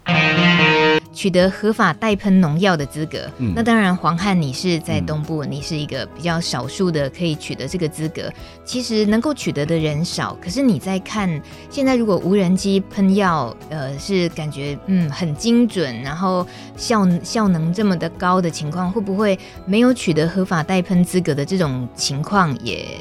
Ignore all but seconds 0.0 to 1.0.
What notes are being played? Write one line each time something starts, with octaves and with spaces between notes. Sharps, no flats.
F3
D#3
F3
D#3